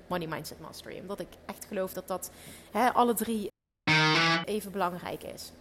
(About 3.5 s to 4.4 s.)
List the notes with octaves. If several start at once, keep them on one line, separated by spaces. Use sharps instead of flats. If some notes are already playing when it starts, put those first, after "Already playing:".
D#3
E3